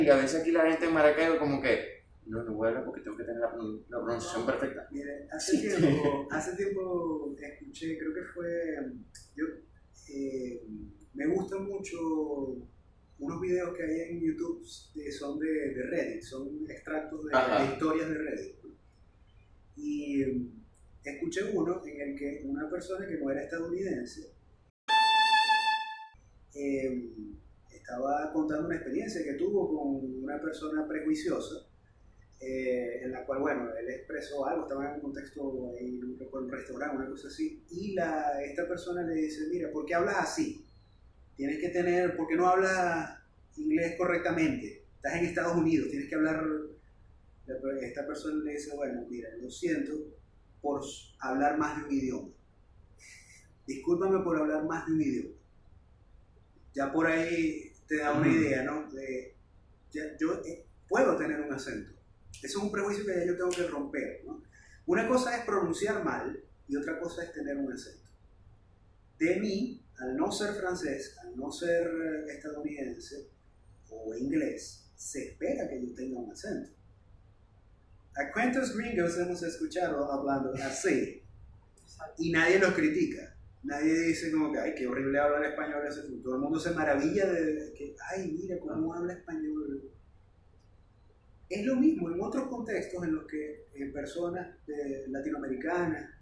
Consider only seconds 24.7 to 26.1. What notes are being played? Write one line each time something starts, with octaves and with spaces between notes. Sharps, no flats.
A5